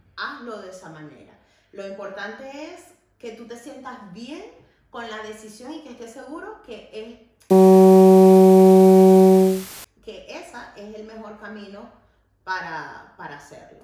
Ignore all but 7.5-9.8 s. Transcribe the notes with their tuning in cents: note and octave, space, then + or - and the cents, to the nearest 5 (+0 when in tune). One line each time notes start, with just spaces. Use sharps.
F#3 +35